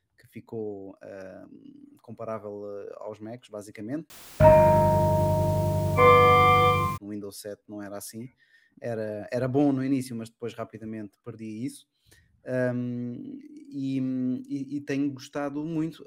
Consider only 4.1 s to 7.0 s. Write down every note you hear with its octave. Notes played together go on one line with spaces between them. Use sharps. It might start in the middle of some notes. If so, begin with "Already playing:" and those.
G1 F2 D#5 A#5
B3 C6 D6